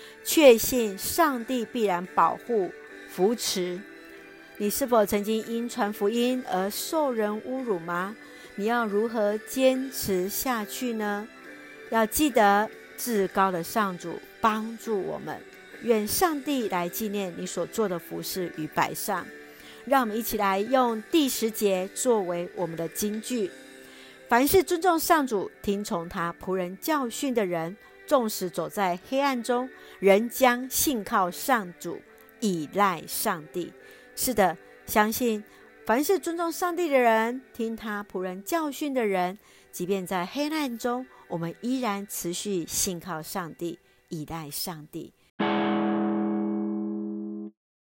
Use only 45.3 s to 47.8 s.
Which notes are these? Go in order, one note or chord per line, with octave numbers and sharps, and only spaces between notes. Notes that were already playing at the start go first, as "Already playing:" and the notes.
G#3 E4 G#4 D5 F#5 A5